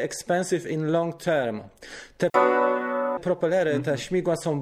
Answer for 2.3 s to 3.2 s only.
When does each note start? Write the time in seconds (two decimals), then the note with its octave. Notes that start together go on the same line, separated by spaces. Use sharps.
2.34 F#3 B3 D4 E6